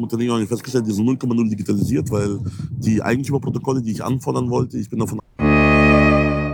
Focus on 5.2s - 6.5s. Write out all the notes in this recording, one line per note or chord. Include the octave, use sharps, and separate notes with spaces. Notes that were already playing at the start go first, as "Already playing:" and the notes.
D2 D#5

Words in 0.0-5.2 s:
Unternehmen habe ich festgestellt, die sind 0,0 digitalisiert, weil die Eigentümerprotokolle, die ich anfordern wollte, ich bin davon